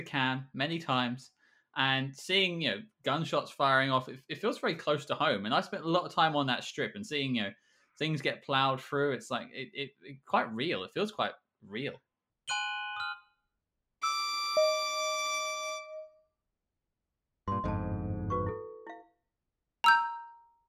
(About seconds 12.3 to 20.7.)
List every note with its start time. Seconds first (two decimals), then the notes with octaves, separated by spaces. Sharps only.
12.48 G#5 C6 F#6 D#7 F#7 G7
12.96 D#6 F6
14.03 D6 E6
14.57 D#5
17.48 G2 A#2 C6
17.64 G1 F2 G#2 D#5 A5
18.30 F#4 B4 C#6
18.46 E4 A4
18.87 E4 F5
19.84 A#5 E6 G6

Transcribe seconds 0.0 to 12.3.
Cam many times. and seeing you know gunshots firing off, it, it feels very close to home. And I spent a lot of time on that strip and seeing you know things get plowed through. It's like it, it, it quite real. It feels quite real.